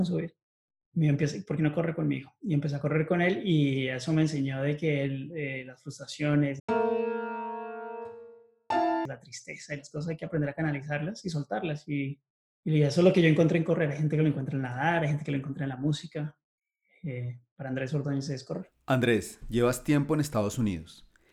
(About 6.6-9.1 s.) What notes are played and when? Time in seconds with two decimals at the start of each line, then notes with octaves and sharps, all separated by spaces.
6.68 A3 A#3
8.70 E4 F5 A5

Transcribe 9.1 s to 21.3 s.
la tristeza y las cosas hay que aprender a canalizarlas y soltarlas. Y, y, eso es lo que yo encontré en correr. Hay gente que lo encuentra en nadar, hay gente que lo encuentra en la música. Eh, para Andrés Ordóñez es correr. Andrés, llevas tiempo en Estados Unidos.